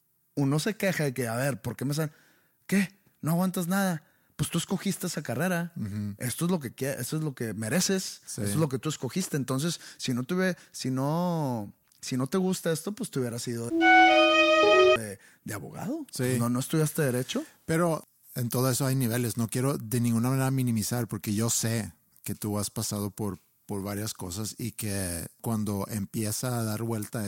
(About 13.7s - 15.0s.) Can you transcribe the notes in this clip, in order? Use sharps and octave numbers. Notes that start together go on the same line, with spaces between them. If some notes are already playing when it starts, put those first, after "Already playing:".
Already playing: E4
F#5
D#5
G#4
F#4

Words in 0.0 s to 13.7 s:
uno se queja de que, a ver, ¿por qué me salen? ¿Qué? ¿No aguantas nada? Pues tú escogiste esa carrera. Esto es lo que esto es lo que mereces. Sí. Esto es lo que tú escogiste. Entonces, si no tuve, si no, si no te gusta esto, pues tú hubieras sido